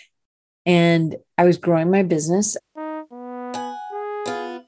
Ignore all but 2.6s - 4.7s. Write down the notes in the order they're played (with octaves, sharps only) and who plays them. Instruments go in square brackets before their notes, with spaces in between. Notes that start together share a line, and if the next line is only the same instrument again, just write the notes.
[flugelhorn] D#4
B3
[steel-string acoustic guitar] F#5 G#5
[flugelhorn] G#4
[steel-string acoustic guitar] B3 F4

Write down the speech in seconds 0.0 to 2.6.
And I was growing my business.